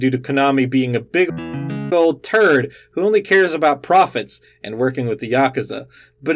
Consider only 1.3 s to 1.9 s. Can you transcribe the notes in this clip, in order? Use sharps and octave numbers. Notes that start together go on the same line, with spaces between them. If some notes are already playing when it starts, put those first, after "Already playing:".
Already playing: E2
E3
C#3
G#3